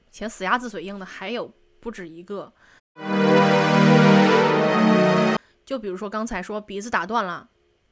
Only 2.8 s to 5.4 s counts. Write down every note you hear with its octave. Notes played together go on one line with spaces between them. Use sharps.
D#3 G3 A#3 B4
A#4
A4
D#3 F#3 A3 D#5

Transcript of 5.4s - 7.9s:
就比如说刚才说鼻子打断了，